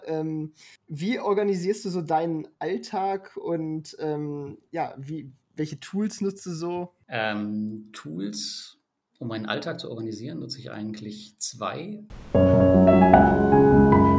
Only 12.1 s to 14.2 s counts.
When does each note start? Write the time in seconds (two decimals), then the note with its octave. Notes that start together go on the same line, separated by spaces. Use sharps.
12.35 F#2 C#5
12.53 F#2
12.60 C#5
12.74 F#3
12.87 E5
12.93 F#3
13.01 G#5
13.13 C#2 F#5
13.32 G#3
13.52 C#3 G#5
13.72 C#2
13.92 F#2 B5